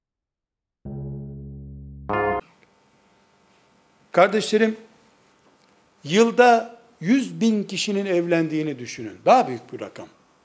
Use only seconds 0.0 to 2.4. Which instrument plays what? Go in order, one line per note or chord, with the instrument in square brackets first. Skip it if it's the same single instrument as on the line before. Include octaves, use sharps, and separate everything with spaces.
[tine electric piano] C#2
[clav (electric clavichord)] G#2 F4